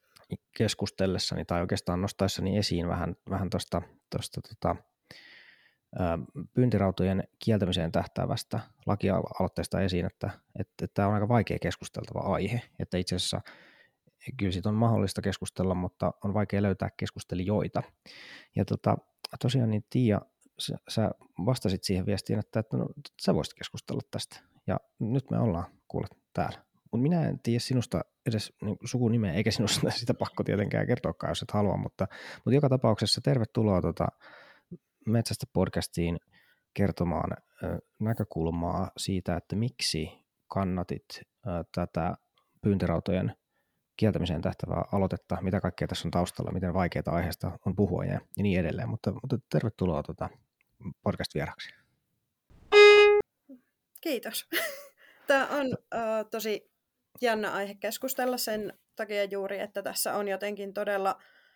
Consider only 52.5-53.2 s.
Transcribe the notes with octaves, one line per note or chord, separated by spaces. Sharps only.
G#4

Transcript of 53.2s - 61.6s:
Kiitos. Tämä on uh, tosi jännä aihe keskustella sen takia juuri, että tässä on jotenkin todella